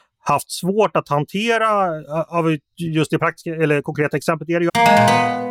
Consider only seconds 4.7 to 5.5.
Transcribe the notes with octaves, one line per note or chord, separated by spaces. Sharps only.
A#3
G#3
A#2
B3